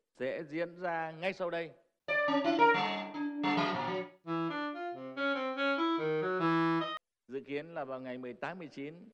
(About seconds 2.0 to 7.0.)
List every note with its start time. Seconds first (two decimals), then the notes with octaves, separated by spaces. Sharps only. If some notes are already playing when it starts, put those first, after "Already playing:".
2.08 D5
2.28 C#4
2.44 E4
2.59 A#4
2.74 G3
3.14 D4
3.43 G3
3.57 F#3
3.74 A#2
3.87 F#3
4.26 E3
4.49 D4
4.75 F4
4.94 C3
5.16 C#4
5.34 C4
5.56 C#4
5.78 E4
5.98 D#3
6.22 F#3
6.40 E3
6.81 D#5